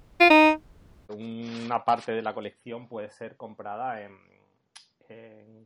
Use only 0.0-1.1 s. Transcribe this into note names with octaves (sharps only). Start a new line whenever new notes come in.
F4
D#4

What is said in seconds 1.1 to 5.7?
una parte de la colección puede ser comprada en, en,